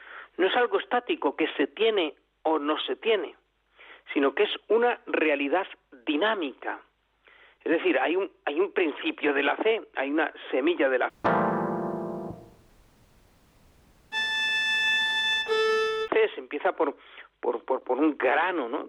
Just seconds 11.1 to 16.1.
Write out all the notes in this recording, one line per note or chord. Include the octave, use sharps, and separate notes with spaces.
A#2 E3 F3 G3 A3
A5
A4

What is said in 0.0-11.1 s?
No es algo estático que se tiene o no se tiene, sino que es una realidad dinámica. Es decir, hay un, hay un principio de la fe, hay una semilla de la